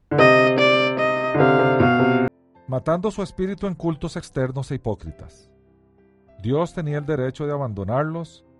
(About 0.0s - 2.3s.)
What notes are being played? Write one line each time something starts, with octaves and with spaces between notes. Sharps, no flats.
D3
C3 D#5
D5
D#5
D3
C3 F5
C3
B2 F5
C3